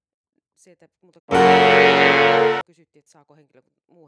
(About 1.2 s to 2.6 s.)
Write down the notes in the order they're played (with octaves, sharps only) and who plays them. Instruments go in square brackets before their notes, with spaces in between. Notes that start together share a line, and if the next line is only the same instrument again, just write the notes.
[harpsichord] F#2 F#4 [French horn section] A#2 C#3 [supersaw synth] A4 A#4 F#5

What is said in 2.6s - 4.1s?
kysyttiin, että saako henkilö, muu